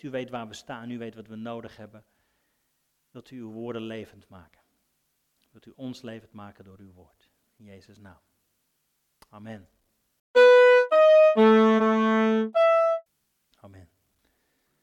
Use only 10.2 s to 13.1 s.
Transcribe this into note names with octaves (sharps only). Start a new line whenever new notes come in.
B4
D#5
A3
A3
E5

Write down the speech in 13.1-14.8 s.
Amen.